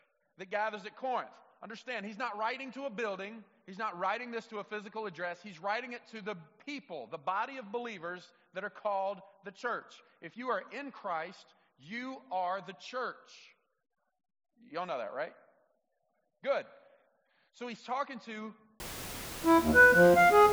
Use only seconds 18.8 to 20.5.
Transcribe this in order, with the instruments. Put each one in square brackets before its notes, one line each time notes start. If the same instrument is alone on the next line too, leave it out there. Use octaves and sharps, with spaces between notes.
[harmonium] E4
D#2
B4
F3
F5
G#4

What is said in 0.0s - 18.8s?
that gathers at Corinth. Understand, he's not writing to a building. He's not writing this to a physical address. He's writing it to the people, the body of believers that are called the church. If you are in Christ, you are the church. Y'all know that, right? Good. So he's talking to